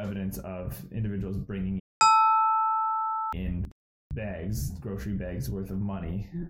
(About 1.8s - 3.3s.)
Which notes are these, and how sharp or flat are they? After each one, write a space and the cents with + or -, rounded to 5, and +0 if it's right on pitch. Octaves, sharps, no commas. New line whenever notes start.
A5 +5 E6 +0